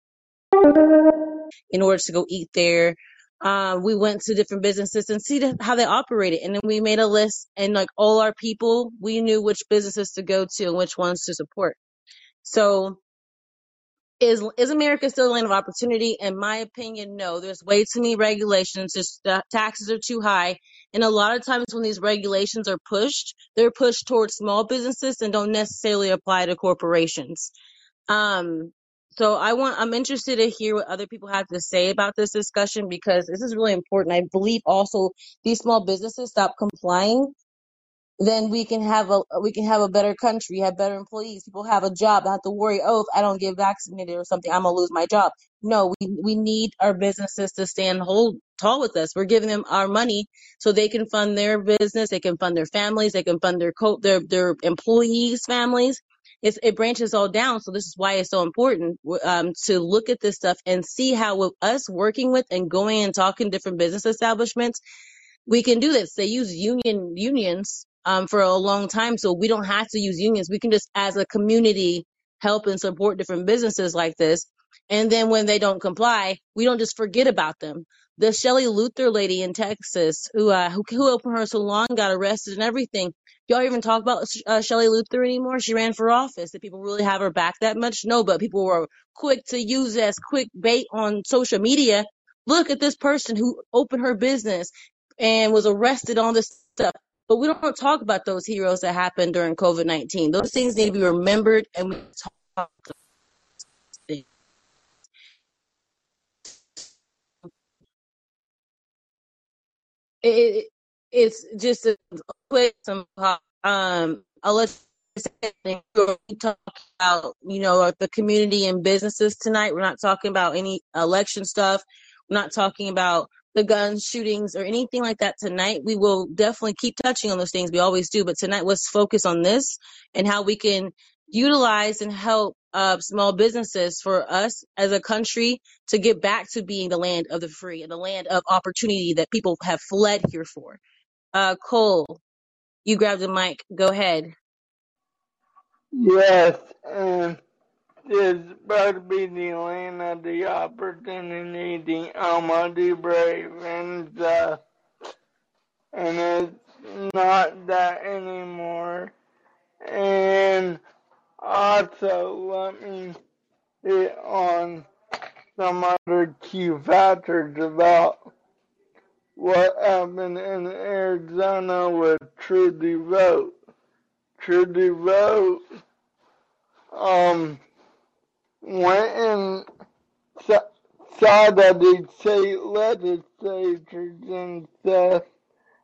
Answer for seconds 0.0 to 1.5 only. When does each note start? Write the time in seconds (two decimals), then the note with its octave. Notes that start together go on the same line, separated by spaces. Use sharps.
0.53 G4
0.64 D4
0.75 D#4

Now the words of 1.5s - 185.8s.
in order to go eat there. Um, we went to different businesses and see how they operated. And then we made a list and like all our people, we knew which businesses to go to and which ones to support. So is is America still a land of opportunity? In my opinion, no. There's way too many regulations. The taxes are too high, and a lot of times when these regulations are pushed, they're pushed towards small businesses and don't necessarily apply to corporations. Um, so I want I'm interested to hear what other people have to say about this discussion because this is really important. I believe also these small businesses stop complying then we can have a we can have a better country, have better employees. People have a job, not to worry. Oh, if I don't get vaccinated or something, I'm gonna lose my job. No, we we need our businesses to stand hold tall with us. We're giving them our money so they can fund their business, they can fund their families, they can fund their co- their their employees' families. It's, it branches all down. So this is why it's so important um, to look at this stuff and see how with us working with and going and talking different business establishments we can do this. They use union unions um, for a long time, so we don't have to use unions. We can just, as a community, help and support different businesses like this. And then when they don't comply, we don't just forget about them. The Shelley Luther lady in Texas, who uh, who, who opened her salon, got arrested and everything. Y'all even talk about uh, Shelley Luther anymore? She ran for office. Did people really have her back that much? No, but people were quick to use as quick bait on social media. Look at this person who opened her business and was arrested on this stuff. But we don't talk about those heroes that happened during COVID 19. Those things need to be remembered and we talk it, it's just a quick some um I'll let you talk about you know the community and businesses tonight. We're not talking about any election stuff. We're not talking about the gun shootings or anything like that tonight. We will definitely keep touching on those things. We always do, but tonight let's focus on this and how we can utilize and help uh, small businesses for us as a country to get back to being the land of the free and the land of opportunity that people have fled here for. Uh, Cole, you grabbed the mic. Go ahead. Yes, and it's about to be the land of the opportunity, the Almighty Brave, and uh, and it's not that anymore. And also, let me hit on some other key factors about what happened in Arizona with True the Vote. True the Vote um, went and saw, that the state legislatures and stuff